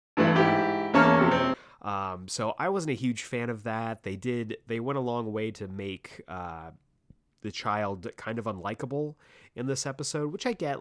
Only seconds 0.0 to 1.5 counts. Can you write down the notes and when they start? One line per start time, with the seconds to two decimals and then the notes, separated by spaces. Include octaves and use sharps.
0.17 G2 E3 A3 E4
0.34 G#2 E4 G4
0.93 E2 A#3 C#4 C#5 A5 F6
1.18 C3 F3
1.31 C4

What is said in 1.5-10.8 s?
Um, so I wasn't a huge fan of that. They did they went a long way to make uh, the child kind of unlikable in this episode, which I get.